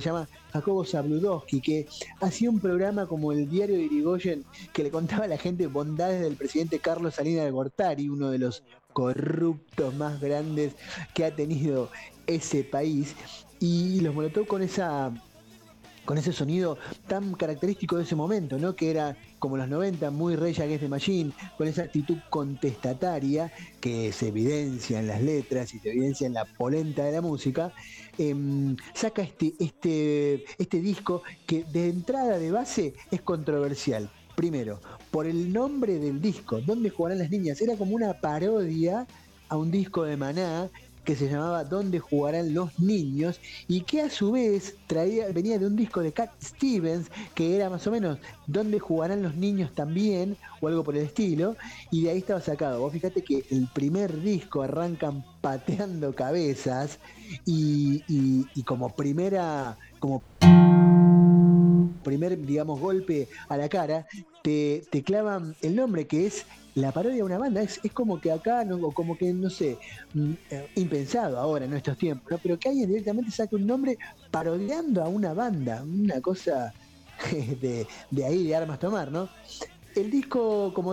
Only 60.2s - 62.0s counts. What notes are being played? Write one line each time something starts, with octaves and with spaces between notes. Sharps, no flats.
D#3 F3